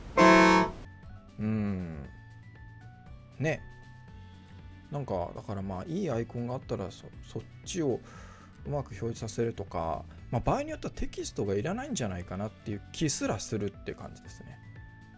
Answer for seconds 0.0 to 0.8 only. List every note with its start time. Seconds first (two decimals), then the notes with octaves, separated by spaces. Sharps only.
0.18 E3 F#3 A3 E4 C5 A#5